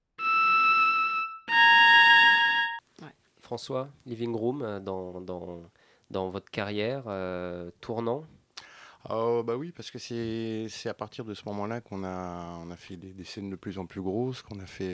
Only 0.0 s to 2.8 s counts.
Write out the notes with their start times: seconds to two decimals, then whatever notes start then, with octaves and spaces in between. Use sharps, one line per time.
0.22 E6
1.51 A#5 G#6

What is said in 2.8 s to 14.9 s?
Ouais. François, Living Room, dans, dans, dans votre carrière, tournant? Oh, bah oui, parce que c'est à partir de ce moment-là qu'on a, on a fait des, des scènes de plus en plus grosses, qu'on a fait.